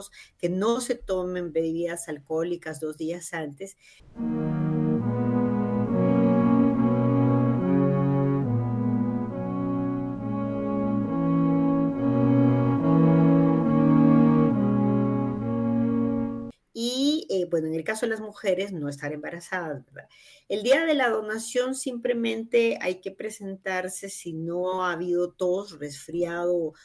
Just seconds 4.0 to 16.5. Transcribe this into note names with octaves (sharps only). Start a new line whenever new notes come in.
D#3 F#3 A#3
A#2 G#3 B3
B2 F#3 A#3 C#4
B2 A#3 C#4
C#3 F#3 C#4
A#2 G#3 B3
B2 F#3 C#4
A#2 G#3 C#4
E3 A#3 C#4
B2 A#3 C#4
E3 A#3 C#4
D#3 A#3 C#4
B2 G#3 C#4
A#2 A#3 C#4